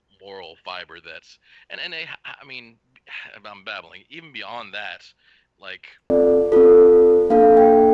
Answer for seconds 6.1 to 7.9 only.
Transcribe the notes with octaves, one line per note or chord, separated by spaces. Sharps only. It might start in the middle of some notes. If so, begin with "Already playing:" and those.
Already playing: C4 F4 A4 D5
C4 F4 A4
A#3 D4 A4 F5
G5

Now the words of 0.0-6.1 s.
moral fiber that's, and and I, I mean, I'm babbling. Even beyond that, like.